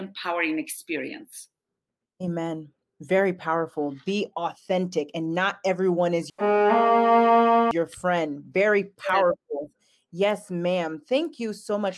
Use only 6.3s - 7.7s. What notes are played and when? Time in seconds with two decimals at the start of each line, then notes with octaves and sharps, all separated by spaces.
6.41 G#3
6.71 A#3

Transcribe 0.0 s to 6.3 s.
empowering experience. Amen. Very powerful. Be authentic, and not everyone is